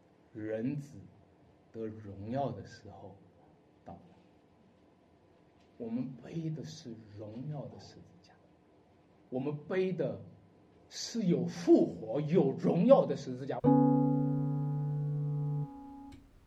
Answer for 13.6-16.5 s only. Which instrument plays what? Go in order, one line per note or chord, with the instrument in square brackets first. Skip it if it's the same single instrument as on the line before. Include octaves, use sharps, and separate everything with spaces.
[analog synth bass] D3 [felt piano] B3 C#4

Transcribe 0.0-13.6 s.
人子得荣耀的时候到了。我们背的是荣耀的十字架，我们背的是有复活、有荣耀的十字架。